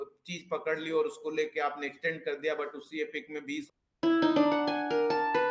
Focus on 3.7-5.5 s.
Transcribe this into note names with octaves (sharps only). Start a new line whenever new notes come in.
E4
D#4
D4
F#5
G#5
A#4
A5
B4